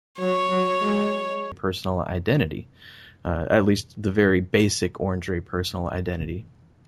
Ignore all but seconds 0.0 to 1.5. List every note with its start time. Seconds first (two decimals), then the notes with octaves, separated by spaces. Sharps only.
0.19 F#3 C#5
0.50 F#3
0.81 G#3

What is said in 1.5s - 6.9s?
personal identity, uh, at least the very basic Orange Ray personal identity.